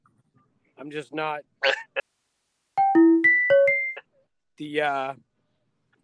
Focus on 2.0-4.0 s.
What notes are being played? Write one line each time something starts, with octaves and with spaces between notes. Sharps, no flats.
G5
E4
B6
C#5
C7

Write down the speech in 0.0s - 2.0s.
I'm just not